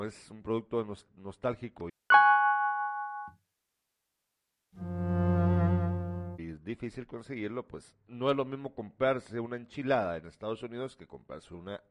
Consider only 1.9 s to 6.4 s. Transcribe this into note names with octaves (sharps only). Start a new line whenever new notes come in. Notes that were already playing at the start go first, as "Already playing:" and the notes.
G#5 C#6 F#6
F#2 F3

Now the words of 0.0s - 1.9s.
es un producto nos- nostálgico